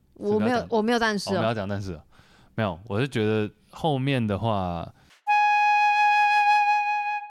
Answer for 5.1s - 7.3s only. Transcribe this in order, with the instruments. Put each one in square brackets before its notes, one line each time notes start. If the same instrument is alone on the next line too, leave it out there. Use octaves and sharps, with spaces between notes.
[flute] G#5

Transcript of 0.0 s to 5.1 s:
我没有，我没有但是、喔，我没有讲但是，没有，我是觉得后面的话，